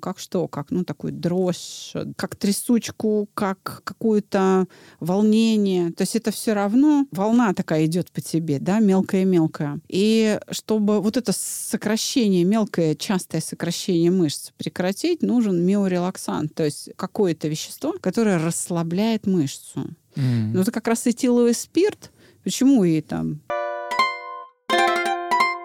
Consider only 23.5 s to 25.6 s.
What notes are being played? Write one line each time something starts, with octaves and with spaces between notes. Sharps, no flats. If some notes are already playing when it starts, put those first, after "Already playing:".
Already playing: F4 B4 D5
B5
C6
F4 C5
G5
E5
F5
G5
B5
C6